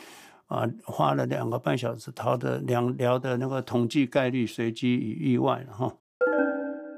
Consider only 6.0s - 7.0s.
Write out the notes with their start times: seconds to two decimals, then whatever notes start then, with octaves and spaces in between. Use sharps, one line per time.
6.21 B4
6.27 D#4
6.33 D5
6.38 C#4